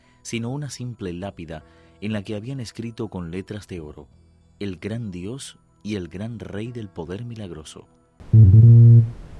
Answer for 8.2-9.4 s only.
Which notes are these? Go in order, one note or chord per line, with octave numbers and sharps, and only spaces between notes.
A2
F#2
A2
A#2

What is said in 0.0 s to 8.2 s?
sino una simple lápida en la que habían escrito con letras de oro, el gran Dios y el gran Rey del Poder Milagroso.